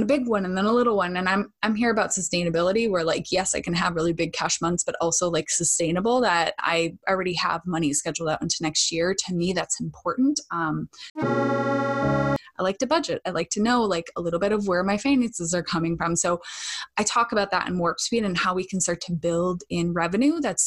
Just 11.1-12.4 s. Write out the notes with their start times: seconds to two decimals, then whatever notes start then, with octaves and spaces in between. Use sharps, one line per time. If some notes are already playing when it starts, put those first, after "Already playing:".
11.17 D#4
11.21 B2 A#3 C#4 F4 G#4 C#5
12.01 C#2 C#3 G#3 D#4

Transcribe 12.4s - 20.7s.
I like to budget. I like to know like a little bit of where my finances are coming from. So I talk about that in warp speed and how we can start to build in revenue that's